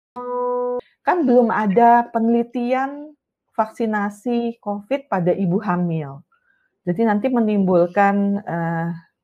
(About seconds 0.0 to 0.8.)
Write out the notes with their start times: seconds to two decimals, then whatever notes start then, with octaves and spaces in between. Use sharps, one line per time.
0.16 B3